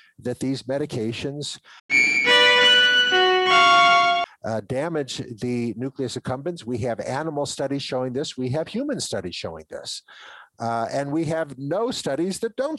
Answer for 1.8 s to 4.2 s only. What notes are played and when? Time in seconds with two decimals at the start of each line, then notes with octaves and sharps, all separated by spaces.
1.92 C#7 D7
2.25 B4 D5
2.60 F#6
3.12 F#4
3.46 F5 C#6